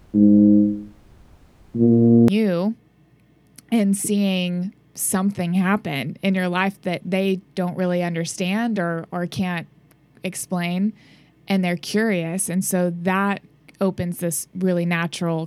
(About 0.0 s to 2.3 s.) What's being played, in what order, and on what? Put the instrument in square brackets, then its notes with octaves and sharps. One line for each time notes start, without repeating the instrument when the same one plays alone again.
[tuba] G#2
A#2